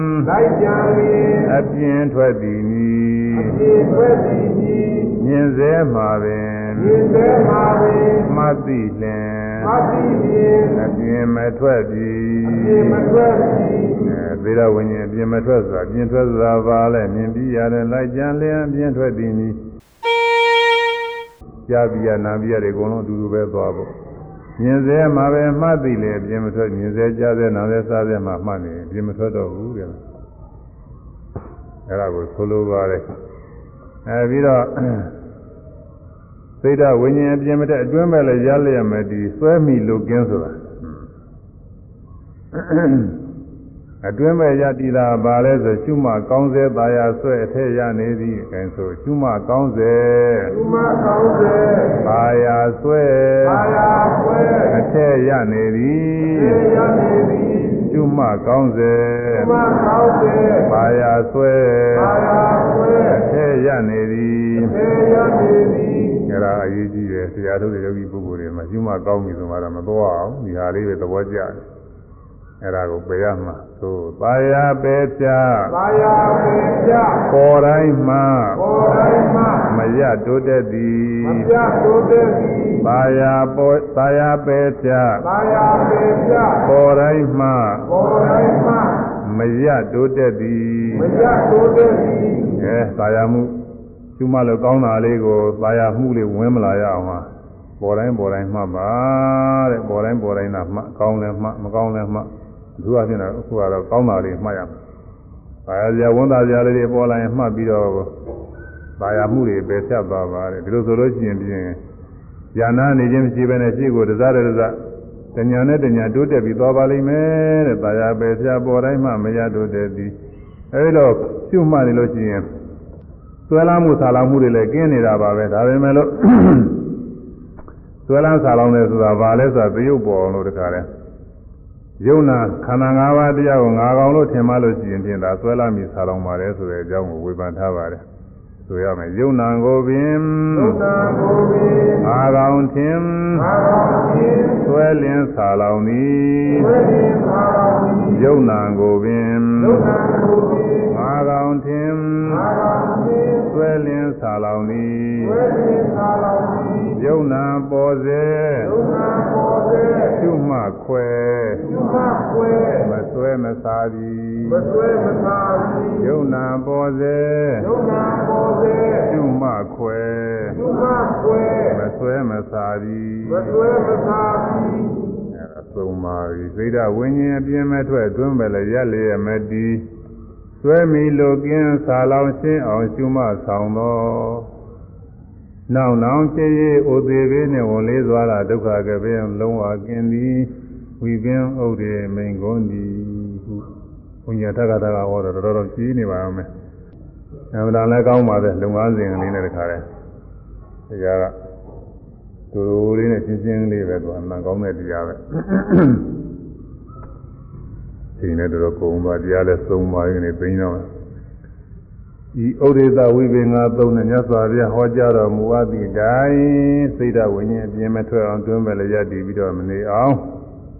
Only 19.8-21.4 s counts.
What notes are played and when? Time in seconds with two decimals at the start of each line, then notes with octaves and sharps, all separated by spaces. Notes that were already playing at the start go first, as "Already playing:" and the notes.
20.04 A#4